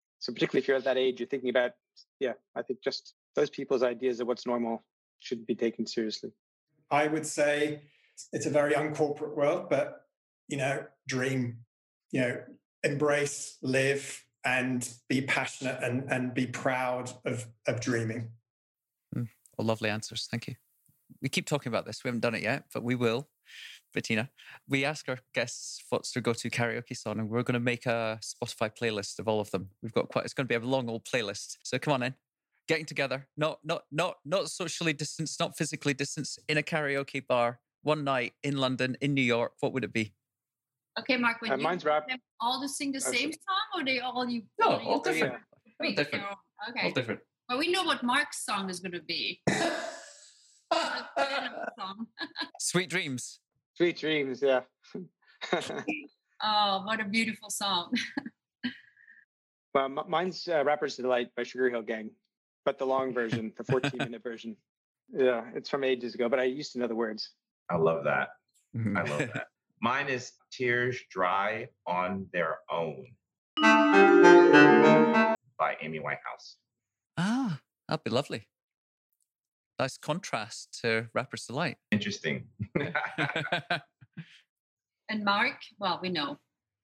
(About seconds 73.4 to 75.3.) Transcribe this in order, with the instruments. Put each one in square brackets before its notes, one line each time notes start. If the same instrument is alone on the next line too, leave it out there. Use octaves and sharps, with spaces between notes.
[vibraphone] D#4
[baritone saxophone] A3 [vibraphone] D4
[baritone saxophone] G3 [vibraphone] F4
[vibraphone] G4
[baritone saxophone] F3 [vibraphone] A#4
[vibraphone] A4
[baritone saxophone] D3 [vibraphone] D#4
[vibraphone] A3
[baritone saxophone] D#3 [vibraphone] A#3
[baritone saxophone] A3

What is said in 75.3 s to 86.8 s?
by Amy Winehouse. Ah, that'd be lovely. Nice contrast to Rapper's Delight. Interesting. And Mark, well, we know.